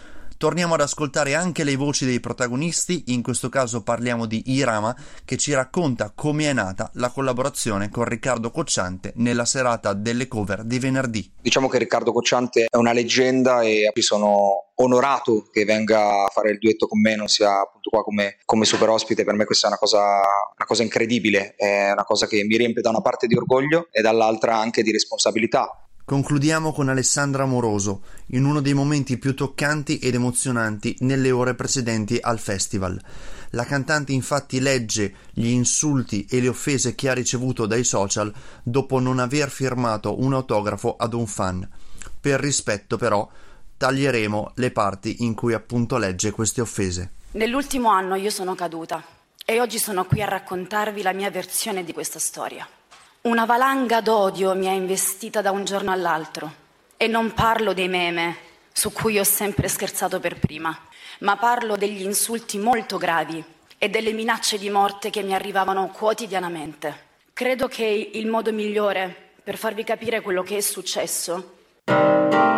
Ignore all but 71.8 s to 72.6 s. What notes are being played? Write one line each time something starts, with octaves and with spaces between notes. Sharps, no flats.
C3 D#3 G3 C4
A3 C4 G4 A#4